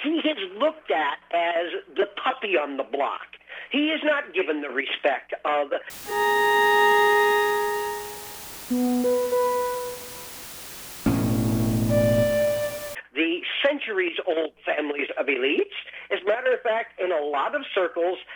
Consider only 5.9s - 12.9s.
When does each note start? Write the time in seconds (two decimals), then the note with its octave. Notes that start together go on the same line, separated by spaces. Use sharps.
6.08 G#4 A#5
8.70 B3
9.04 B4
9.32 B4
11.06 E1 A2 C#4
11.91 D5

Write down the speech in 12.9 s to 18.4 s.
the centuries old families of elites. As a matter of fact, in a lot of circles,